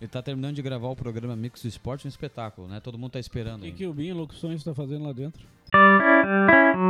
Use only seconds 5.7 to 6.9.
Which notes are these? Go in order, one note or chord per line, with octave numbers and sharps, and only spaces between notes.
G3 D5
C#4 E4
G3
C#4 E4
F#3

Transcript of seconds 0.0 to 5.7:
Ele tá terminando de gravar o programa Mix do Esporte, um espetáculo, né? Todo mundo tá esperando. O que, que o Binho Locuções está fazendo lá dentro?